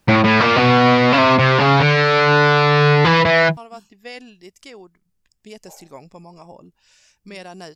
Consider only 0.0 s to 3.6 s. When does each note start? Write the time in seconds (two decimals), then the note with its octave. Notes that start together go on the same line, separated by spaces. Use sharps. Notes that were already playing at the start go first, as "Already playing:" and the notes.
0.08 A2
0.24 A2
0.40 A#2
0.56 B2
1.13 C#3
1.18 C3
1.39 C3
1.59 C#3
1.80 D3
3.05 E3
3.25 E3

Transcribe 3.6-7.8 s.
har det varit väldigt god betestillgång på många håll. Medan nu